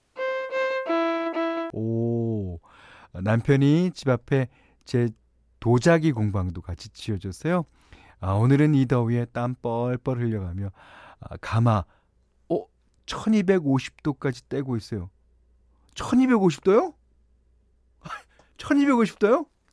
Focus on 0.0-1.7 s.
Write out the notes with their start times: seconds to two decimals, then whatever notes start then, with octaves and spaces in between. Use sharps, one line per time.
0.17 C5
0.51 C5
0.87 E4
1.35 E4